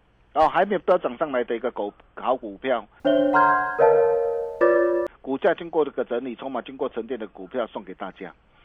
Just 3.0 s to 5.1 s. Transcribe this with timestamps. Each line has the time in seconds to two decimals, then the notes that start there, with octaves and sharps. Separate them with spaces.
3.05 D4 C5 C#5 E5 G7
3.33 F#5 A#5 C6 F6 G6 G#6
3.79 A#4 B4 C#5 D#5 F5 A5
4.61 F4 B4 C#5 D5 D6 A6